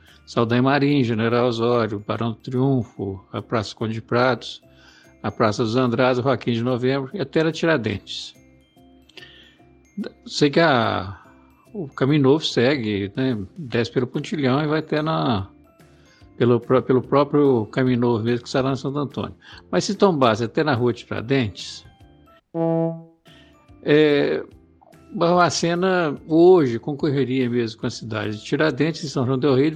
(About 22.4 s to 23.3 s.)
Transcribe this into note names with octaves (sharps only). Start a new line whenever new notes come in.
E3